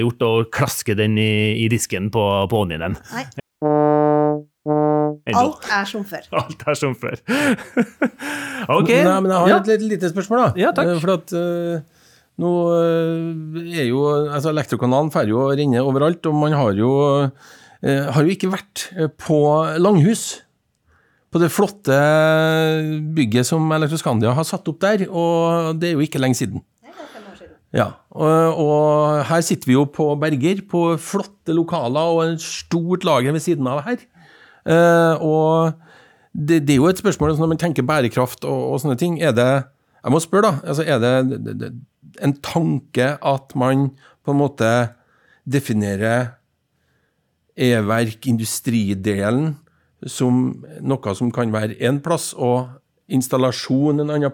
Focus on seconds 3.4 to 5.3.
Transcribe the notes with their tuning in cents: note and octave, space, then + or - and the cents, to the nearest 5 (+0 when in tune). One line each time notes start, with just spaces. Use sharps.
D3 +30
D3 +40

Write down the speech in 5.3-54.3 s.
alt er som før. Alt er som før. ok. Nei, men jeg har ja. et litt lite spørsmål, da. Ja, takk. Eh, for at uh, nå eh, er jo altså Elektrokanalen får jo renne overalt, og man har jo, har jo ikke vært på Langhus på det flotte bygget som Elektroskandia har satt opp der, og det er jo ikke lenge siden. Ja, og, og, her sitter vi jo på Berger, på flotte lokaler og en stort lager ved siden av her. Eh, og det, det, er jo et spørsmål altså når man tenker bærekraft og, og, sånne ting. Er det Jeg må spørre, da. Altså, er det, det, en tanke at man på en måte definerer e-verk, industridelen, som noe som kan være én plass, og installasjon en annen